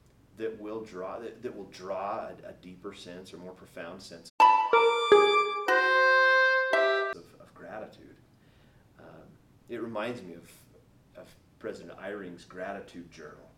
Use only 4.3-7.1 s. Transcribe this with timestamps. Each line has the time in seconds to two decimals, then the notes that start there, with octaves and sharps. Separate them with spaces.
4.40 A5 B5
4.73 A#4 D6
5.12 G#4
5.68 F#4 C5
6.73 G4 E5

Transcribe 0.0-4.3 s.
that will draw that, that will draw a, a deeper sense or more profound sense